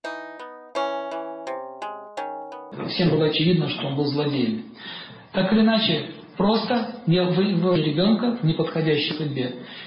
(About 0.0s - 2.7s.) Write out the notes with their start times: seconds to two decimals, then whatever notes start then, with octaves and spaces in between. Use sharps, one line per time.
0.04 E3 D#4
0.39 B3
0.75 E3 C#4
1.11 E3
1.47 C3
1.82 G#3
2.17 D#3 C#4
2.52 B3